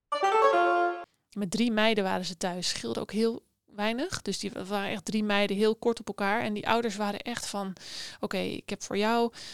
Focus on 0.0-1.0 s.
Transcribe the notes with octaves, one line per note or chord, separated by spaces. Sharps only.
D5
G4
A4
C#5
F4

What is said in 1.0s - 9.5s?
met drie meiden waren ze thuis. Scheelde ook heel weinig. Dus die waren echt drie meiden heel kort op elkaar. En die ouders waren echt van: Oké, ik heb voor jou